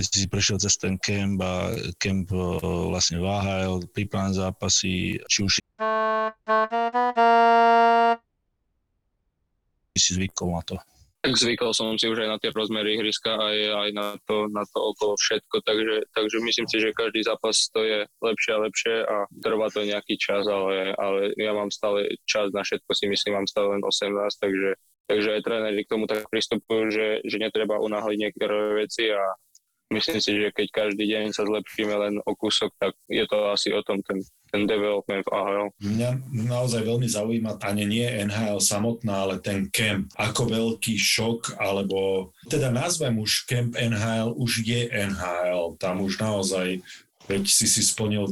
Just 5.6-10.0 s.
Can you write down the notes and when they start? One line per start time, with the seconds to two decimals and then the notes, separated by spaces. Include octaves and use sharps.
5.80 A3
6.48 A3
6.72 A#3
6.94 B3
7.17 A#3